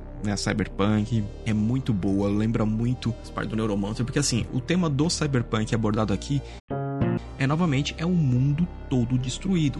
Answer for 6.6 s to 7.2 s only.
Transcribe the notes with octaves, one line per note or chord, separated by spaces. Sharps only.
C#3 C#4
A#2 F3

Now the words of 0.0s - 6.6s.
né, Cyberpunk, é muito boa, lembra muito as partes do Neuromancer, porque assim, o tema do Cyberpunk abordado aqui